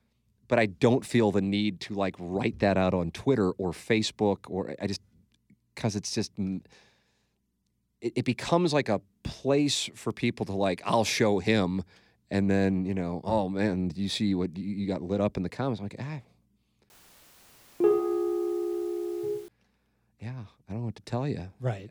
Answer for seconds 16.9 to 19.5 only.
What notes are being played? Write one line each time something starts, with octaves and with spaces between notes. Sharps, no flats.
F4 G#4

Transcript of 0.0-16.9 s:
But I don't feel the need to like write that out on Twitter or Facebook or I just because it's just it, it becomes like a place for people to like I'll show him and then you know oh man you see what you, got lit up in the comments. I'm like ah